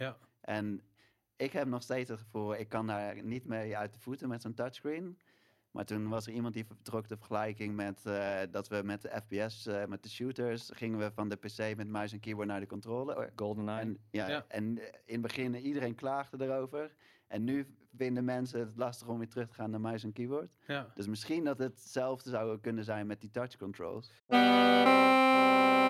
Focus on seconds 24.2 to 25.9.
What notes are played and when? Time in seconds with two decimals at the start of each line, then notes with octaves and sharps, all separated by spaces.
24.31 B2 G3 B3
24.83 C4
25.33 B2 G3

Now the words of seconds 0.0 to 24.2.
ja. En ik heb nog steeds het gevoel, ik kan daar niet mee uit de voeten met zo'n touchscreen. Maar toen was er iemand die trok de vergelijking met eh, dat we met de FPS, eh, met de shooters, gingen we van de PC met muis en keyboard naar de controller. GoldenEye. En, ja, Ja. en in het begin iedereen klaagde erover. En nu vinden mensen het lastig om weer terug te gaan naar muis en keyboard. ja. Dus misschien dat het hetzelfde zou kunnen zijn met die touch controls.